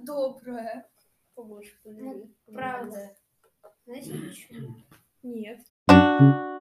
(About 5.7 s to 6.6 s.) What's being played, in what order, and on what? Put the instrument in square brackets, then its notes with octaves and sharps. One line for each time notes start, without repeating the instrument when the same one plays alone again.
[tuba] F#2 [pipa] D4 F#4
[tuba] C#3